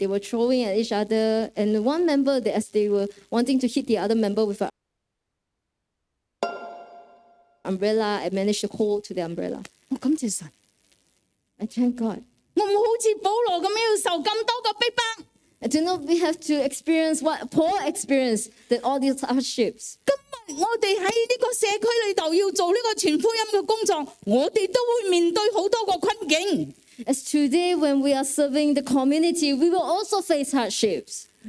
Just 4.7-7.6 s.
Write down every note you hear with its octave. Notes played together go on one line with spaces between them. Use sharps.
F5